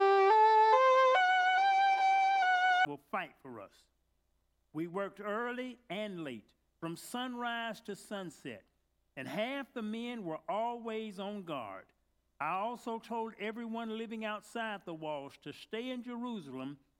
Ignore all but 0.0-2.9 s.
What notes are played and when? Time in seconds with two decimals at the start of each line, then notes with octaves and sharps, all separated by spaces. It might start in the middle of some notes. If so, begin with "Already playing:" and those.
Already playing: G4
0.30 A4
0.73 C5
1.14 F#5
1.57 G5
2.00 G5
2.42 F#5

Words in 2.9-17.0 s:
will fight for us. We worked early and late, from sunrise to sunset, and half the men were always on guard. I also told everyone living outside the walls to stay in Jerusalem.